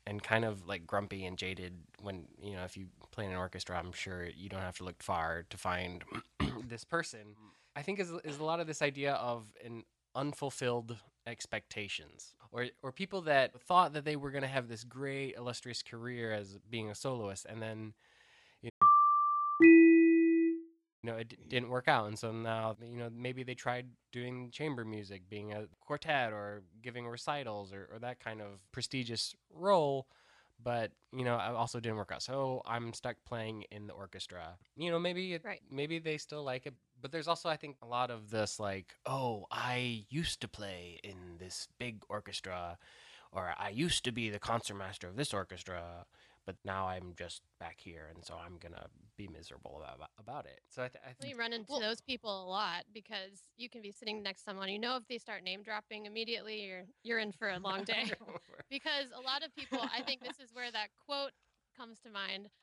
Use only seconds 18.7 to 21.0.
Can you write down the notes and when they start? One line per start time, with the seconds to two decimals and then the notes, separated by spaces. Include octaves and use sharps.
18.82 D6
19.60 E4 B6 D#7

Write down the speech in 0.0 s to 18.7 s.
and kind of like grumpy and jaded when you know if you play in an orchestra I'm sure you don't have to look far to find this person. I think is is a lot of this idea of an unfulfilled expectations or or people that thought that they were going to have this great illustrious career as being a soloist and then you